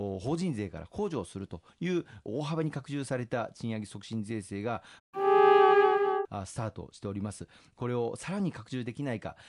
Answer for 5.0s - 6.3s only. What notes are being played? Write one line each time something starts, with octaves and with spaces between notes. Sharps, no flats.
G4 G#4